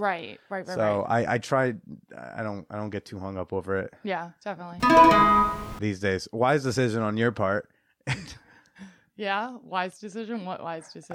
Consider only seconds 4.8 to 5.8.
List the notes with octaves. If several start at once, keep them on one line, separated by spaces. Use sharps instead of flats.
B3
E4
B4
E4
G#3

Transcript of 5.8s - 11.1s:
these days. Wise decision on your part. yeah, wise decision. What wise decision?